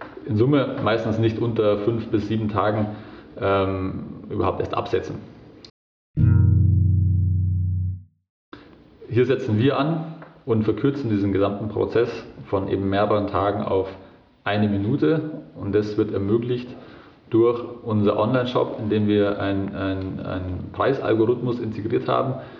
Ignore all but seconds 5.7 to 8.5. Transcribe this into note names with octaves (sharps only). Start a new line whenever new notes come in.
F#2 A#2 D#3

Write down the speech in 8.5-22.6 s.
Hier setzen wir an und verkürzen diesen gesamten Prozess von eben mehreren Tagen auf eine Minute und das wird ermöglicht durch unser Online-Shop, in dem wir einen ein Preisalgorithmus integriert haben,